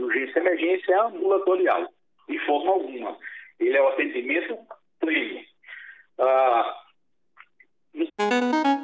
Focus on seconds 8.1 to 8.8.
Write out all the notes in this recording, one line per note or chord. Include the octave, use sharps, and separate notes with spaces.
G#3
B3
B3
D#4
C#4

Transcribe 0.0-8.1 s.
urgência e emergência é ambulatorial, de forma alguma. Ele é o atendimento pleno. Ah, no